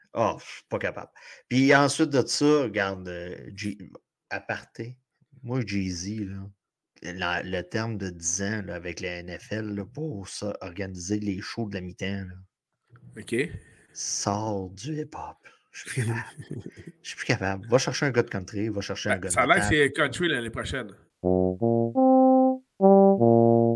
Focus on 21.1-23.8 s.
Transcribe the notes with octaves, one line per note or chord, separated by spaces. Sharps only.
F#2
A#2
C4
G3
A#2